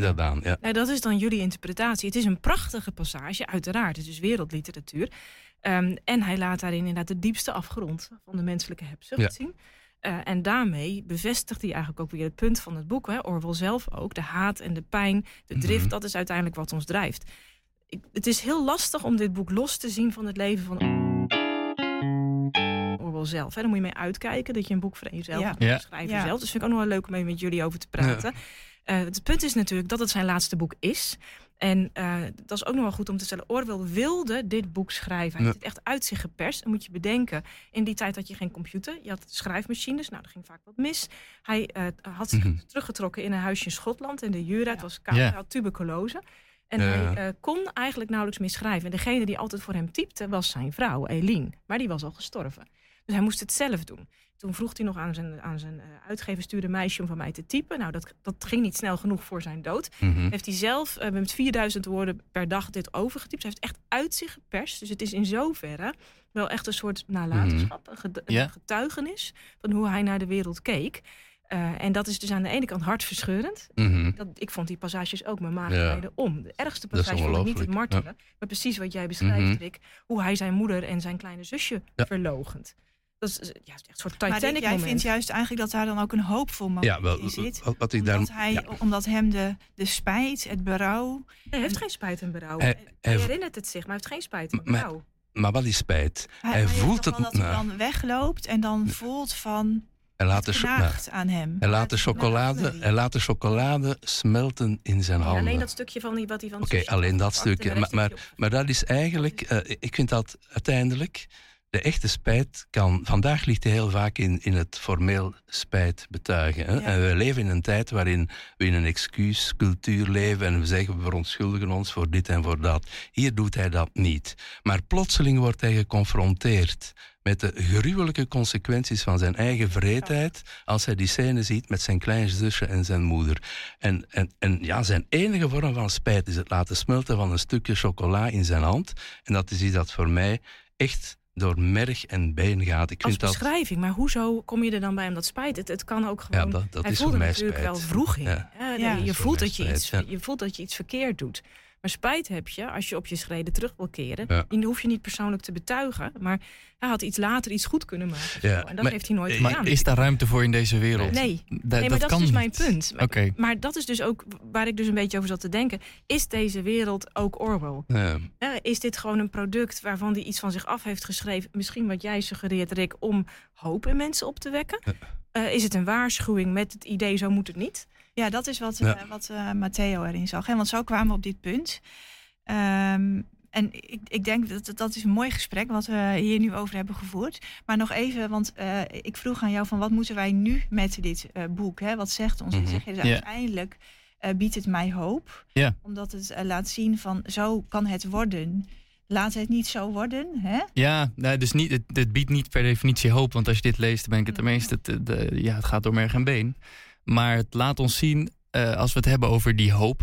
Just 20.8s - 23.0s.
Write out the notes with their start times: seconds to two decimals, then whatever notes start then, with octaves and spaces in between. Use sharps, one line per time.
20.81 F#2 B2
21.31 D4 E4 F4 G#4 D5 F5
21.79 C#4 F4
22.02 C#3
22.55 G2 A4 G5 G#5